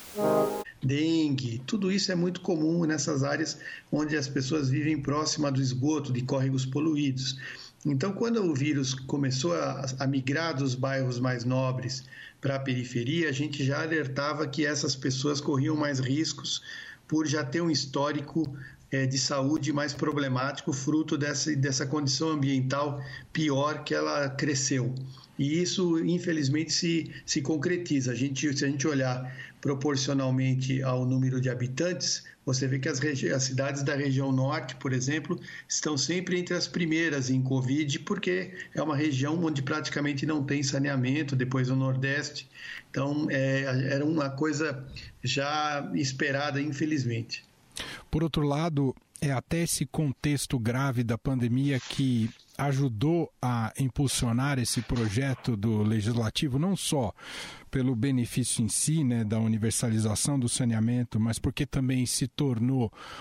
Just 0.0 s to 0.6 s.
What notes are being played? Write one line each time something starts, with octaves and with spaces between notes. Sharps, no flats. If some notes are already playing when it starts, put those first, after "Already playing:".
C3 D#3 G#3 G#4